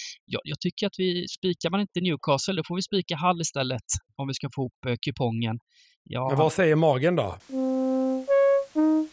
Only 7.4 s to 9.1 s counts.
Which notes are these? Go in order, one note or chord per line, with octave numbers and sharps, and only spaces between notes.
C4
C#5
D#4